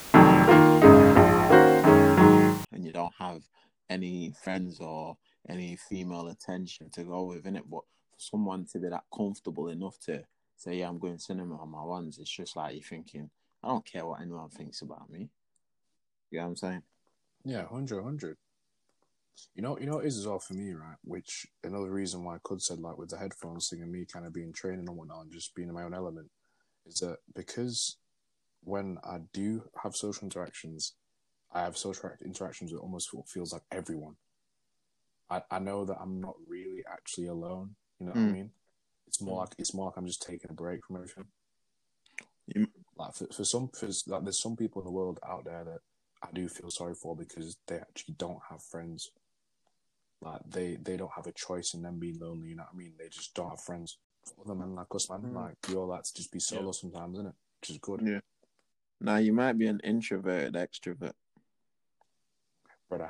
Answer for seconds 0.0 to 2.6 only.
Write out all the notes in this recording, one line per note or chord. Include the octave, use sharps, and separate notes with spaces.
F1 F2 D#3 F#3
D#3 A#3 F4 A#4
G#1 F#2 C#3 G#3 D#4
A#1 G#2 F3
D#3 A#3 C#4 F#4 C5
F#2 D#3 G#3 C#4
G#2 D#3 F#3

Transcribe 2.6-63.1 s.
and you don't have any friends or any female attention to go with in it. But for someone to be that comfortable enough to say, yeah, I'm going cinema on my ones, it's just like you're thinking, I don't care what anyone thinks about me. You know what I'm saying? Yeah, hundred, hundred. You know, you know, what it is as well for me, right? Which another reason why I could said like with the headphones thing and me kind of being training and whatnot, and just being in my own element, is that because when I do have social interactions, I have social interactions with almost feels like everyone. I, I know that I'm not really actually alone. You know what I Mm. mean? It's more like it's more like I'm just taking a break from everything. You- Like for, for some, for, like there's some people in the world out there that I do feel sorry for because they actually don't have friends. Like they they don't have a choice in them being lonely. You know what I mean? They just don't have friends. For other men like us, man, Mm. like you're allowed to just be solo Yeah. sometimes, isn't it? Which is good, Yeah. Now you might be an introverted extrovert. brother.